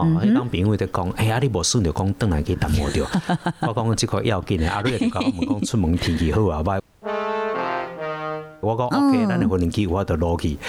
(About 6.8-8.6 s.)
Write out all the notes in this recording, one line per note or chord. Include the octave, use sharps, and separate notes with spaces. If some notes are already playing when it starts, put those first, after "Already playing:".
G#3 A3
G#1 C3 F3
D#3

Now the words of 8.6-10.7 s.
我讲 OK，咱的婚礼机有法度落去。